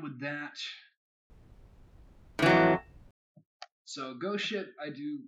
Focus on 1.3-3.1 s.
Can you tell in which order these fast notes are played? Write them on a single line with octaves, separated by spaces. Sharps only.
A2 E3 F#3 F2